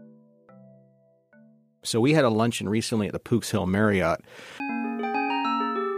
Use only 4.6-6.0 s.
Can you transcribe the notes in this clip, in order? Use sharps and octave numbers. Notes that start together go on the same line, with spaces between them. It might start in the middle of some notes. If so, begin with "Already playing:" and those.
Already playing: C#4 G#5
A#3
G#4
G#4 G5
C#4 G#5
C#4 A#5
A#3 E6
G#4
G4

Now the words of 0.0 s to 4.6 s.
So we had a luncheon recently at the Pooks Hill Marriott